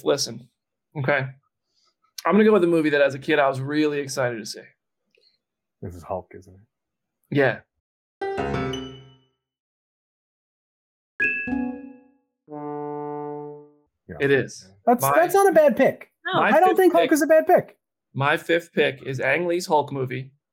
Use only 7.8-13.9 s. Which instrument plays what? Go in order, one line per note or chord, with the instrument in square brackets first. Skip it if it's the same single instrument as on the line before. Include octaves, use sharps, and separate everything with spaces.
[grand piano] G4
C#2
C3
F#7
[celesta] G#6 D#7 E7
[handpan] B3 C#4
[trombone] D3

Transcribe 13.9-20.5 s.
Yeah. it is. That's My- that's not a bad pick. My I don't think Hulk pick- is a bad pick. My fifth pick is Ang Lee's Hulk movie.